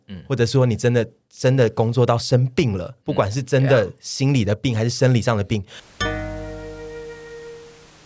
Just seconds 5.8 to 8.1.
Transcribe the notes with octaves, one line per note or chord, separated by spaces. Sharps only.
G1 G2 D#3 A#4 F#5 D6 A6 G7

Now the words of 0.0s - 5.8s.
嗯，或者说你真的真的工作到生病了，不管是真的心理的病还是生理上的病，